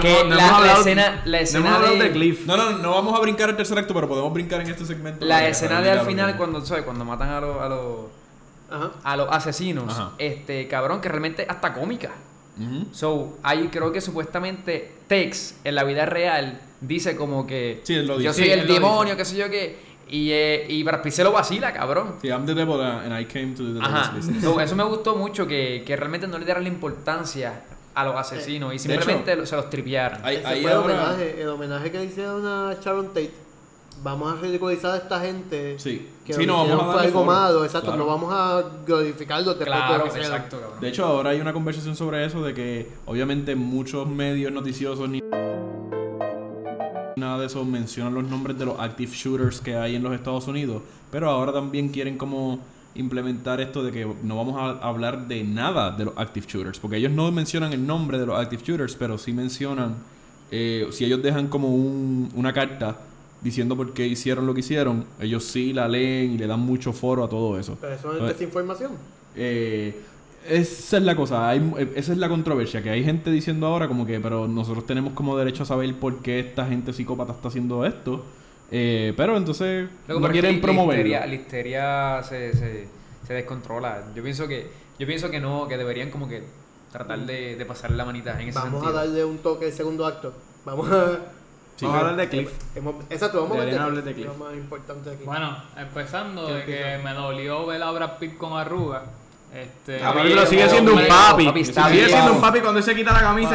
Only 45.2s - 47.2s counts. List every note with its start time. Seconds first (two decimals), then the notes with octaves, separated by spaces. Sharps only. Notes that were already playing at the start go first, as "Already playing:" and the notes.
Already playing: A3
45.32 A2 C5 D#5
45.52 F#3
45.72 A2
45.92 A2 A4 C5
46.11 A2
46.21 C5 D#5
46.31 A2
46.51 A3
46.65 D5 F#5
46.71 A3
46.80 D#5 G5
46.90 F#3
46.95 D5 F#5